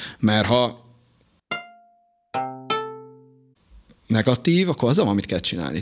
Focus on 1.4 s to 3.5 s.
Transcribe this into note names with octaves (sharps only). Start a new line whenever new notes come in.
F5
C3
A4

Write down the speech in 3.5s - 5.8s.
negatív, akkor az, amit kell csinálni.